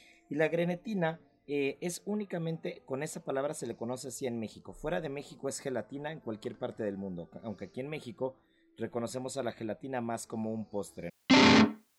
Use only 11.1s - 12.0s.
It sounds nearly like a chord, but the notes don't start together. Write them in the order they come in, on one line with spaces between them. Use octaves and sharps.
C4 D4 G4 G#4 A3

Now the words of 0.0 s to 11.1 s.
Y la grenetina eh, es únicamente, con esa palabra se le conoce así en México. Fuera de México es gelatina en cualquier parte del mundo, aunque aquí en México reconocemos a la gelatina más como un postre,